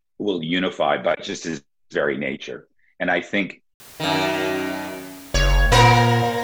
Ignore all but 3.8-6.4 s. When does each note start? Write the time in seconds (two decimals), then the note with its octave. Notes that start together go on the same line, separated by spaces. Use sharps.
4.00 F#2 D#3
5.34 F#1 C#5
5.72 A#2 A#3 A#4 C5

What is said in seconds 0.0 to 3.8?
will unify by just his very nature. And I think